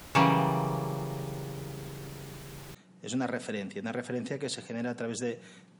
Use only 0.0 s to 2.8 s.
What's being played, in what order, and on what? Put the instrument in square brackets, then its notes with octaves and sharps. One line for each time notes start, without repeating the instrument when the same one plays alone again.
[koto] C#3 E3 F#3 G3 A#3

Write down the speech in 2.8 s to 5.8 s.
es una referencia, una referencia que se genera a través de